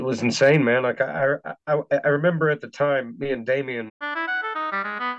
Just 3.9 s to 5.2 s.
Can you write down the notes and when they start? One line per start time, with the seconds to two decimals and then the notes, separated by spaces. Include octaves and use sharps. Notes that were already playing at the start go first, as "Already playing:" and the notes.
4.02 D4
4.15 E4
4.28 F#5
4.43 A4
4.55 D#4
4.72 G3
4.85 G#3
4.99 B3